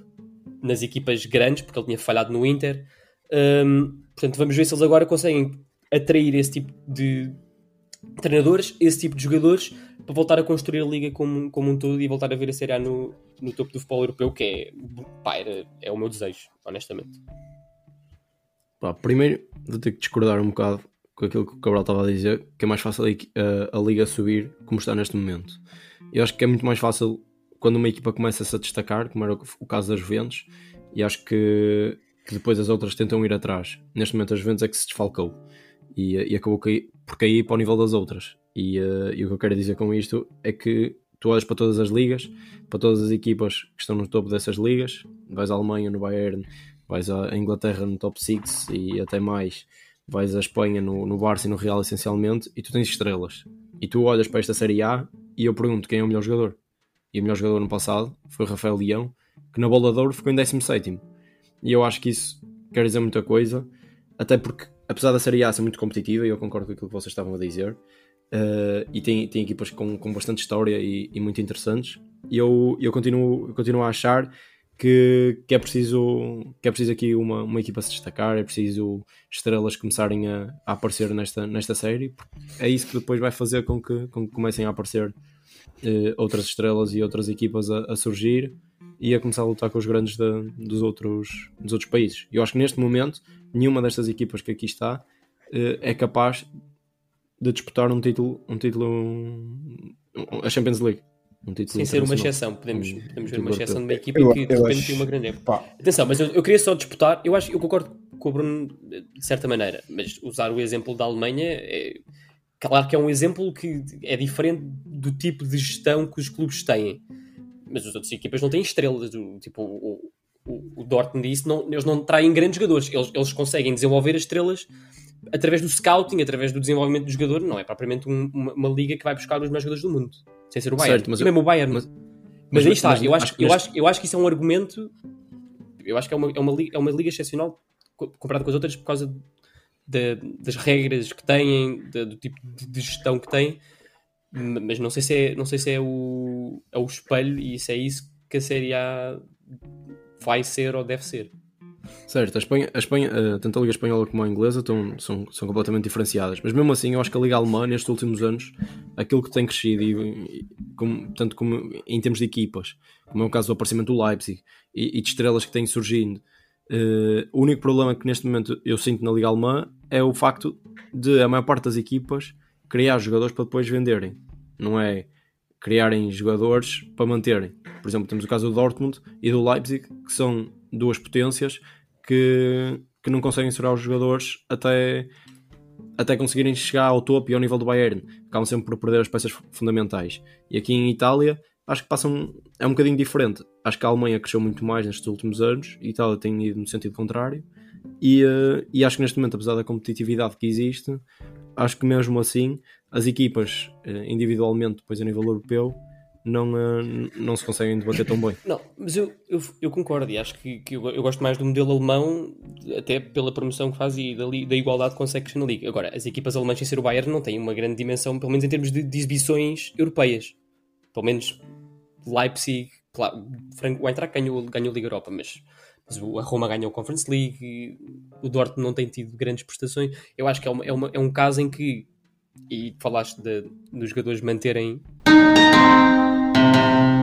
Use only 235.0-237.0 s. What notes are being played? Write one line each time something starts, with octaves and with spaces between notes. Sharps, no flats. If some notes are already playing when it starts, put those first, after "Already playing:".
D#4
A#5
C4
C3
C3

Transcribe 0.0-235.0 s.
nas equipas grandes, porque ele tinha falhado no Inter. Hum, portanto, vamos ver se eles agora conseguem atrair esse tipo de, treinadores, esse tipo de jogadores, para voltar a construir a liga como, como um todo e voltar a ver a Série A no, no topo do futebol europeu, que é, pá, era- é o meu desejo, honestamente. Pá, primeiro, vou ter que discordar um bocado com aquilo que o Cabral estava a dizer, que é mais fácil a, a- liga subir como está neste momento. Eu acho que é muito mais fácil quando uma equipa começa-se a destacar, como era o caso das Juventus, e acho que, que depois as outras tentam ir atrás. Neste momento as Juventus é que se desfalcou e, e acabou por cair para o nível das outras. E, eh, e o que eu quero dizer com isto é que tu olhas para todas as ligas, para todas as equipas que estão no topo dessas ligas, vais à Alemanha no Bayern, vais à Inglaterra no top 6 e até mais, vais à Espanha no, no Barça e no Real essencialmente, e tu tens estrelas. E tu olhas para esta Série A e eu pergunto quem é o melhor jogador. E o melhor jogador no passado foi o Rafael Leão, que na bola de ouro ficou em 17 E eu acho que isso quer dizer muita coisa, até porque, apesar da Série A ser muito competitiva, e eu concordo com aquilo que vocês estavam a dizer, eh, e tem, tem equipas com, com bastante história e, e muito interessantes, e eu, eu, continuo, eu continuo a achar que, que, é preciso, que é preciso aqui uma, uma equipa se destacar, é preciso estrelas começarem a, a aparecer nesta, nesta série, porque é isso que depois vai fazer com que, com que comecem a aparecer eh, outras estrelas e outras equipas a, a surgir e a começar a lutar com os grandes da- dos, outros, dos outros países. Eu acho que neste momento nenhuma destas equipas que aqui está eh, é capaz de disputar um título, um título, um- a Champions League. Um Sem ser uma exceção, podemos, Um podemos ver uma exceção de uma equipa Eu- que de repente acho- tem uma grande época. Pá, Atenção, mas eu, eu queria só disputar, eu acho eu concordo com o Bruno de certa maneira, mas usar o exemplo da Alemanha é claro que é um exemplo que é diferente do tipo de gestão que os clubes têm. Mas as outras equipas não têm estrelas, tipo o, o, o Dortmund disse, não, eles não traem grandes jogadores, eles, eles conseguem desenvolver as estrelas através do scouting, através do desenvolvimento do jogador, não é propriamente um- uma, uma liga que vai buscar os melhores jogadores do mundo, sem ser o Bayern. Certo, mas E eu- mesmo o Bayern. mas- Mas, mas- aí está, mas eu, acho, eu, acho, eu acho que isso é um argumento. Eu acho que é uma, é uma, liga, é uma liga excepcional co- comparado com as outras por causa da- das regras que têm, da- do tipo de, de gestão que têm. Mas não sei se é, não sei se é, o, é o espelho e se é isso que a Série A vai ser ou deve ser. Certo, a Espanha, a Espanha, eh, tanto a Liga Espanhola como a Inglesa estão, são, são completamente diferenciadas. Mas mesmo assim, eu acho que a Liga Alemã, nestes últimos anos, aquilo que tem crescido, e, e como, tanto como em termos de equipas, como é o caso do aparecimento do Leipzig e, e de estrelas que têm surgindo, eh, o único problema que neste momento eu sinto na Liga Alemã é o facto de a maior parte das equipas criar jogadores para depois venderem. Não é criarem jogadores para manterem. Por exemplo, temos o caso do Dortmund e do Leipzig, que são duas potências que, que não conseguem segurar os jogadores até, até conseguirem chegar ao topo e ao nível do Bayern. Acabam sempre por perder as peças fundamentais. E aqui em Itália, acho que passam. É um bocadinho diferente. Acho que a Alemanha cresceu muito mais nestes últimos anos, e Itália tem ido no sentido contrário. E, eh, e acho que neste momento, apesar da competitividade que existe, acho que mesmo assim as equipas eh, individualmente, depois a nível europeu, não, eh, não se conseguem debater tão bem. Não, mas eu, eu, eu concordo e acho que, que eu, eu gosto mais do modelo alemão, até pela promoção que faz e da, da igualdade que consegue na Liga. Agora, as equipas alemãs sem ser o Bayern não têm uma grande dimensão, pelo menos em termos de, de exibições europeias. Pelo menos Leipzig, claro, o Eintracht ganhou, ganhou a Liga Europa, mas, mas a Roma ganhou a Conference League, o Dortmund não tem tido grandes prestações. Eu acho que é, uma- é, uma- é um caso em que e falaste de- dos jogadores manterem,